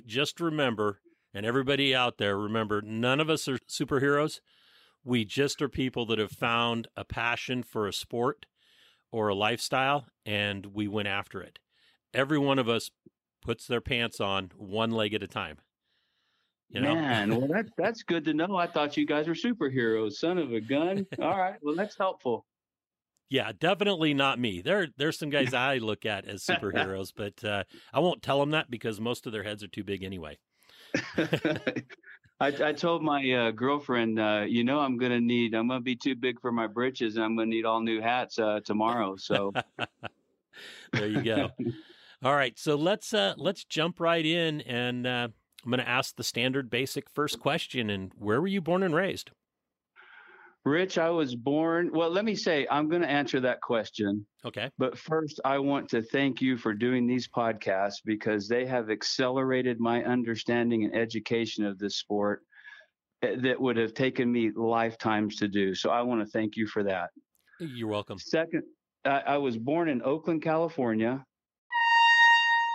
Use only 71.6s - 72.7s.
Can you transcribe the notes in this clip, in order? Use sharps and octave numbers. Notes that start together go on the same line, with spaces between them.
A#5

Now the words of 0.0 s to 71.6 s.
Just remember, and everybody out there, remember, none of us are superheroes. We just are people that have found a passion for a sport or a lifestyle, and we went after it. Every one of us puts their pants on one leg at a time. You know? Man, well, that, that's good to know. I thought you guys were superheroes, son of a gun. All right, well, that's helpful. Yeah, definitely not me. There, there's some guys I look at as superheroes, but uh, I won't tell them that because most of their heads are too big anyway. I, I, told my uh, girlfriend, uh, you know, I'm going to need, I'm going to be too big for my britches, and I'm going to need all new hats uh, tomorrow. So there you go. all right, so let's uh, let's jump right in, and uh, I'm going to ask the standard, basic first question. And where were you born and raised? Rich, I was born. Well, let me say, I'm going to answer that question. Okay. But first, I want to thank you for doing these podcasts because they have accelerated my understanding and education of this sport eh, that would have taken me lifetimes to do. So I want to thank you for that. You're welcome. Second, I, I was born in Oakland, California,